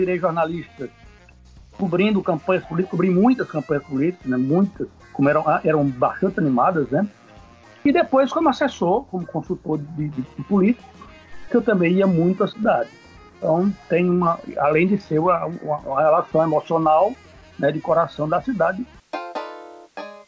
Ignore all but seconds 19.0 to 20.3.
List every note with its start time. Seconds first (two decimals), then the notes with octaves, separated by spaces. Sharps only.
19.13 F4 A4 C5 F5 G5
19.35 D#4 F4 A4 B4 D5
19.97 G#3 G#4 D5 G#5